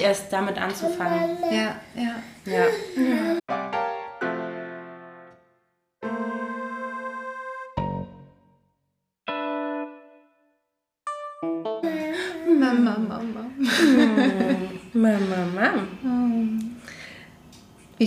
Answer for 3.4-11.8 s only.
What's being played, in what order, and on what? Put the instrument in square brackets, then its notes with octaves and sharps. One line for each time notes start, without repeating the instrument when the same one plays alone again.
[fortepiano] C3 G3 D5 F#5 G#5 D6
G4 A#4 C#5 F5 G5 A5
C3 F3 A3 C4 F#4 F#6
[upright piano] A3 A#3 [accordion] C5
[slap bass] F#1 [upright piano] A#5
[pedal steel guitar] D4 B4 E5
[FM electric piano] D5
E3
A3